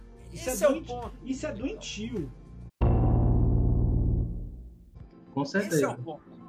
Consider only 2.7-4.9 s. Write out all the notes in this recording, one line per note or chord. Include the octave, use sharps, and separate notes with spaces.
E1 A#1